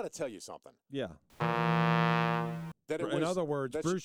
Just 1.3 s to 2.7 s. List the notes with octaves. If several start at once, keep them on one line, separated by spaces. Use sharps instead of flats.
A#2 E3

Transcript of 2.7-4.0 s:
That it in other words, Bruce